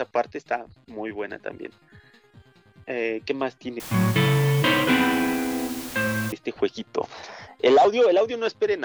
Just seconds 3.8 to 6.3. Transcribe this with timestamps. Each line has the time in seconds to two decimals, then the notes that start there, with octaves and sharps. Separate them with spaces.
3.91 A2 F#3
4.16 C#3 E4 A4
4.64 B3 D#4 E4 C5 C#5
4.87 B3 C4 E4 G#4 B4
5.96 A2 C5